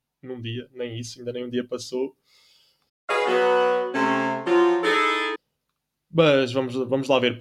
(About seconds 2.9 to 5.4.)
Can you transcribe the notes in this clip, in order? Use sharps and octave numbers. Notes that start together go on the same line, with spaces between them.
F#4 G#4 B4 C#5 D#5 F5
F#3 B3 F#4
C3 A3 C#4
F3 F#3 F4
D#4 E4 G#4 A4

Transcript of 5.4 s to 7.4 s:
Mas vamos, vamos lá ver.